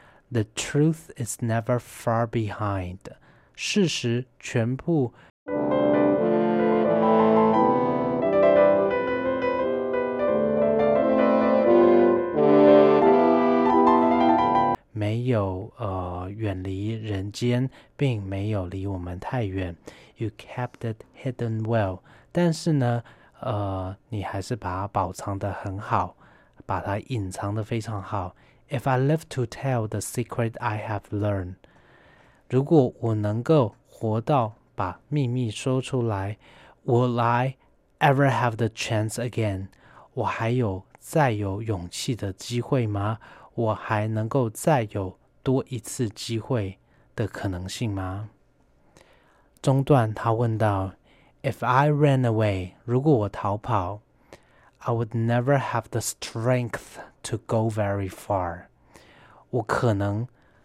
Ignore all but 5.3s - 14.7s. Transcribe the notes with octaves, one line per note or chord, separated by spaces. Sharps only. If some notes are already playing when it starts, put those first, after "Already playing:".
D2 C3 G3 D4 B4
C5
B4 D5
D3 F3 A3
B4
C5
A2 E3 A3 B4 D5
G5 B5
A5 C6
A5 C6
D2 C3 E3 B3 E4 G5 B5
G2 E3 G3 D4 G4 E5
D5
C5 E5
B4 D5
A2 F3 C4 B4
B4
C5
B4
B2 B3 E4 G4 C5
B4
D5
E2 D3 A3 C5
D5
C5 E5
D5 F5
B2 A3 C4 E4 C5 E5
E5
B4 D5
B4 D5
A2 G3 B3 F4 B4 D5
C5
B4
C5
D2 D3 A3 D4 G4
B4
C5
C5
E3 B3 E4 G4 F5 A5
A5
B2 B3 E4 G4 G5 B5
A5 C6
E5
F5
G5
A5
D2 D3 F3 B3 G5 B5
G5 B5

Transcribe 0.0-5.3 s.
：“The truth is never far behind。事实全部